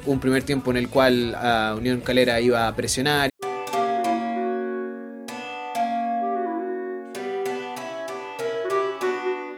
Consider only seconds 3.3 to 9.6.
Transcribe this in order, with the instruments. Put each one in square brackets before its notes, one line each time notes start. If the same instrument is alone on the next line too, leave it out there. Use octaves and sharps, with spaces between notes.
[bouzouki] B3 D4 [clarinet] G4
[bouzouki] D4
[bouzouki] A#3 C#4 [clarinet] G4
[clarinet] F#4
[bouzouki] A#3 C#4 [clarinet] E4
[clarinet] F#4
[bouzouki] B3 D4
A#3 C#4
[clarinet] G4
F#4
E4
F#4
[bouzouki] G3 B3
B3 D4
C#4 E4
[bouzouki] B3 D4 [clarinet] G4
[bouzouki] C#4 E4 [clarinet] A#4
[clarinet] F#4
[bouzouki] C#4 E4 [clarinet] G4
[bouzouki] B3 D4 [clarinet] F#4
[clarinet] F#4